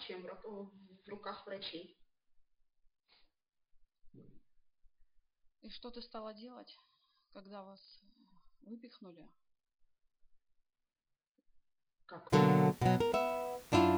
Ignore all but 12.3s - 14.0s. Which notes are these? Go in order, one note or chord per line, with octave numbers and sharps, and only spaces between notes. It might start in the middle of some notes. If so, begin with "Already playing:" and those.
B2 D3 F#3 A#3 A4
B2 F#3
A#4
B3 E5
F#2 D4 E4 F4